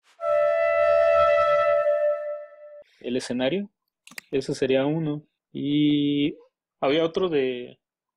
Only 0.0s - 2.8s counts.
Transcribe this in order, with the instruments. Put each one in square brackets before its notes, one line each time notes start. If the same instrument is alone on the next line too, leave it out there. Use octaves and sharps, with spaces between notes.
[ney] D5 [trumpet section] E5